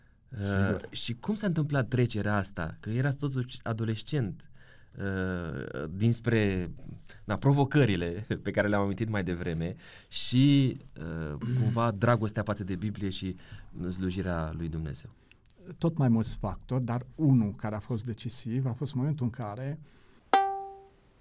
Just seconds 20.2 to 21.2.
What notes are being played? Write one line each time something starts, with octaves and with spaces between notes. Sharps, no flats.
G4